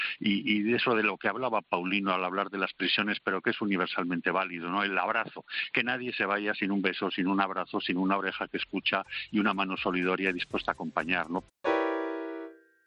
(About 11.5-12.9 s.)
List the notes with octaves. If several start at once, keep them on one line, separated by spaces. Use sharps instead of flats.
E4 G4 A#4 B4 C#5 D5